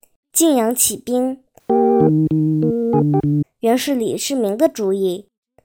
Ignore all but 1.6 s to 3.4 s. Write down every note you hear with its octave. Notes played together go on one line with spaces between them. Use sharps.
A#3 G4
D#3
D#3
A#3
D3 G#4
G4
D3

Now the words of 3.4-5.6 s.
原是李世民的主意，